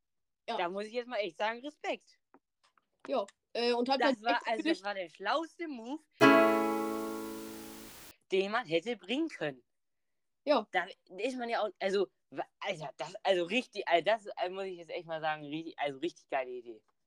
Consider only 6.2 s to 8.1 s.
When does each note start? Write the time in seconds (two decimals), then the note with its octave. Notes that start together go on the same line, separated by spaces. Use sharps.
6.21 A3 C#4 E4 G#4